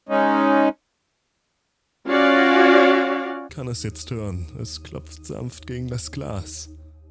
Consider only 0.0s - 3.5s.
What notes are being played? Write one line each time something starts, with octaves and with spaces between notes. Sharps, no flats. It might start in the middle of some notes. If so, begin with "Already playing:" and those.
G#3 C#4 D#4
C#4 F4 F#4 C#5 D5 F5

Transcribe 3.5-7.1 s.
kann es jetzt hören. Es klopft sanft gegen das Glas.